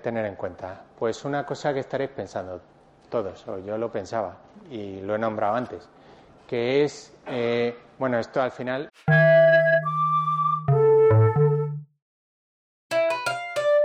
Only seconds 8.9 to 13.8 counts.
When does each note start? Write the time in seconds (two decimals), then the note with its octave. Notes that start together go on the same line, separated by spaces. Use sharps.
9.08 D#3 E5 G#6
9.83 D6
10.68 C#3 A4
11.11 A2
11.36 D3
12.91 E4
13.10 B4
13.26 F5
13.56 D5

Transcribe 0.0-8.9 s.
tener en cuenta? Pues una cosa que estaréis pensando todos, o yo lo pensaba y lo he nombrado antes, que es, eh, bueno, esto al final